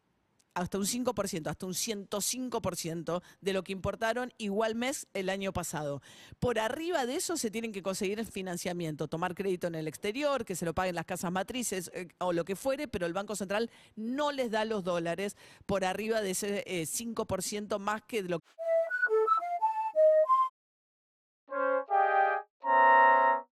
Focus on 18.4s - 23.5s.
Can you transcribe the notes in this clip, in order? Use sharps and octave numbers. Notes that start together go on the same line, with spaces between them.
E5
F#6
A4
E6
F5
A5
D#5
C6
C#4 C5
G4 G#4 D5 D#5 F5 G5
B3 C#4 C5 E5 A#5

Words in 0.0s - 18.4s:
Hasta un 5%, hasta un 105% de lo que importaron igual mes el año pasado. Por arriba de eso se tienen que conseguir el financiamiento, tomar crédito en el exterior, que se lo paguen las casas matrices eh, o lo que fuere, pero el Banco Central no les da los dólares por arriba de ese eh, 5% más que lo